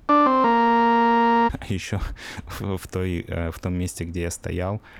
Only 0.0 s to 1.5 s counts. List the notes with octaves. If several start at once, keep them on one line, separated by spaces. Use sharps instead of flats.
D4
C4
A#3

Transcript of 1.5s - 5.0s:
еще в, той, э, в том месте, где я стоял,